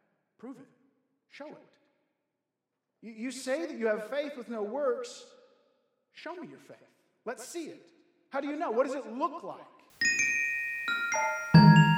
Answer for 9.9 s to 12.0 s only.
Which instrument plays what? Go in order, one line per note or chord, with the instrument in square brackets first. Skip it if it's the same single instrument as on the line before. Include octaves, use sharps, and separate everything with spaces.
[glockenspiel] A#6 D#7
D7
F6
[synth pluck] D#5 A5 F6 [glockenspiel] C7
[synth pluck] D#3 E3 G#3 [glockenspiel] A#5 G#6
[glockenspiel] F7